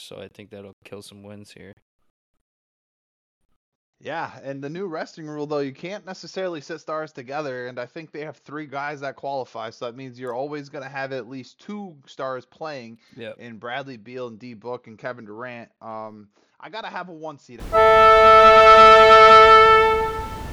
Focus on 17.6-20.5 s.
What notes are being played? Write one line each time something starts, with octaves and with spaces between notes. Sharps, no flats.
A4 E5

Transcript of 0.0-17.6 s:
So I think that'll kill some wins here. Yeah, and the new resting rule though, you can't necessarily sit stars together, and I think they have three guys that qualify, so that means you're always going to have at least two stars playing Yeah. in Bradley Beal and D Book and Kevin Durant. Um, I gotta have a one seed.